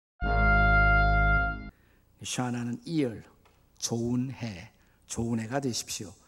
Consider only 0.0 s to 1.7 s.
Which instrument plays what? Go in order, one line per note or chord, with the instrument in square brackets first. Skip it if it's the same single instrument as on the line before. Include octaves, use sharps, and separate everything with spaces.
[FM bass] G#1 [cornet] F5